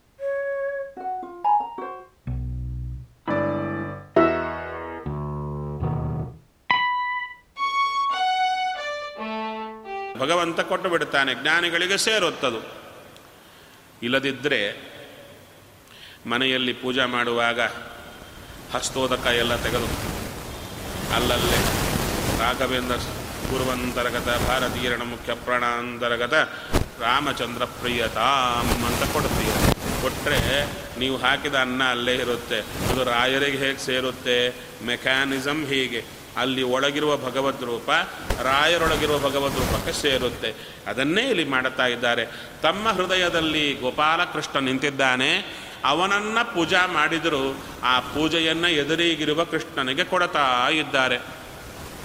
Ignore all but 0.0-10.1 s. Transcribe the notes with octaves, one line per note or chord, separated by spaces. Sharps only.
C#5
F#4 F#5
F4
G#5 A#5 B5
A#5
F#4 C5
B1
G1 G#3 D4 E4 D5
E2 F#4 A#4 D#5 E5
D2
D1 D#2 B2 D#3
B5
C#6
F#5
D5
A3
G4